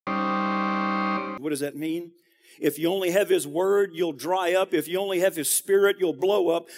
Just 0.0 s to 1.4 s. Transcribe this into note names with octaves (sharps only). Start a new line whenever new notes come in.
G3 C#4 D#4 C5 D5